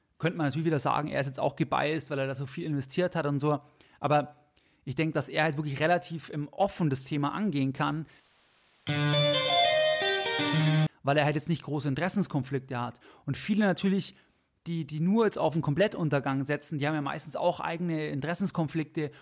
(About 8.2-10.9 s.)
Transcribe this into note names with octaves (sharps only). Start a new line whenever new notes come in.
D3
D5
C5
F5
D#5
G4
A#4
D4
D#3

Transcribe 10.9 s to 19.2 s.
weil er halt jetzt nicht große Interessenskonflikte hat. Und viele natürlich die, die nur jetzt auf einen Komplettuntergang setzen, die haben ja meistens auch eigene Interessenskonflikte